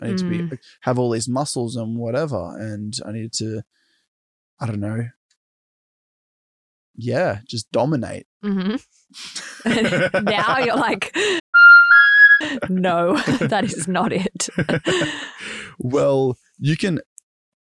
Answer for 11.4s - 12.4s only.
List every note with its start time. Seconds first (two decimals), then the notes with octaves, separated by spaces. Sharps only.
11.54 F6
11.91 G#6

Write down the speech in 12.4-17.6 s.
no, that is not it. well, you can